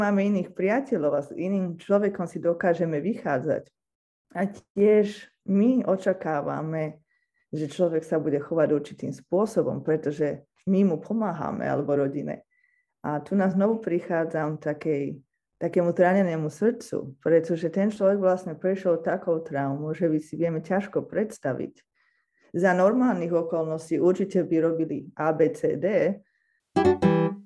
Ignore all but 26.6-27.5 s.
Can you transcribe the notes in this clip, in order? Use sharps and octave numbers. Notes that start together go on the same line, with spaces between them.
E4 G4
D4 F#4
E3 G3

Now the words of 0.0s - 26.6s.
máme iných priateľov a s iným človekom si dokážeme vychádzať. A tiež my očakávame, že človek sa bude chovať určitým spôsobom, pretože my mu pomáhame alebo rodine. A tu nás znovu prichádzam takej, takému zranenému srdcu, pretože ten človek vlastne prešiel takou traumou, že by si vieme ťažko predstaviť. Za normálnych okolností určite by robili ABCD,